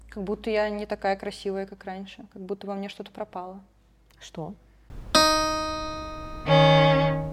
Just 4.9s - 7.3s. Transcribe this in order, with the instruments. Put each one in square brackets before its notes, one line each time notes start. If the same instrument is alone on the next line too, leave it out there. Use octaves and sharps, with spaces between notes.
[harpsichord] D#4
[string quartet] D#3 C#4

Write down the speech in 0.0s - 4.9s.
Как будто я не такая красивая, как раньше. Как будто во мне что-то пропало. Что?